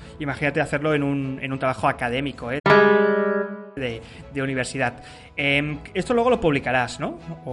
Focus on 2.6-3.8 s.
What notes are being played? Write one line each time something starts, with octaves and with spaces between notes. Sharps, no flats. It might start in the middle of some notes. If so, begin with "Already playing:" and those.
G3 G#3